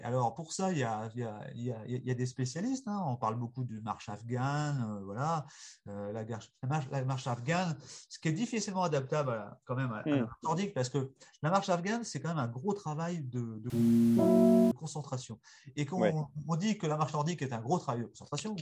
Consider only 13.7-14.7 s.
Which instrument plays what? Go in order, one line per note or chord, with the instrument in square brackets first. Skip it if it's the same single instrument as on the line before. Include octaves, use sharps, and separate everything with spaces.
[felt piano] A#2
F#3 A#3 E4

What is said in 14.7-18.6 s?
concentration. Et quand on, on, dit que la marche nordique est un gros travail de concentration,